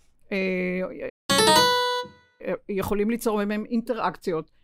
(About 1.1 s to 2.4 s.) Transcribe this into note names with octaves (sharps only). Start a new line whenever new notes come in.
C#4
A4
D#4
B4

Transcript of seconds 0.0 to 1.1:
אה,